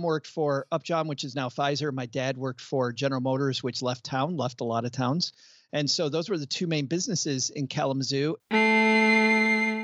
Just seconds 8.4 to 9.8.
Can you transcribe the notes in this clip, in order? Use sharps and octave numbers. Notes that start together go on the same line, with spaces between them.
A3 C7